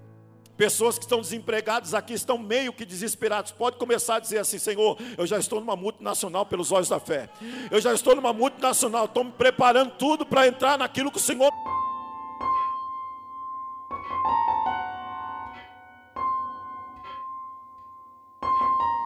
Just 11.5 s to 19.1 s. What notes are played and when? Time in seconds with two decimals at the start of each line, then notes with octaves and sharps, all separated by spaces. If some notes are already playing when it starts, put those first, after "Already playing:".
Already playing: A5
11.66 C6
12.41 C6
13.91 C#6
14.11 C6
14.25 A5
14.29 A#5
14.48 A5
14.66 F#5
16.16 C6
18.43 C6
18.61 C6
18.80 A#5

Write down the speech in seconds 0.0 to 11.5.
Pessoas que estão desempregadas aqui estão meio que desesperados. Pode começar a dizer assim: Senhor, eu já estou numa multinacional pelos olhos da fé. Eu já estou numa multinacional, estou me preparando tudo para entrar naquilo que o Senhor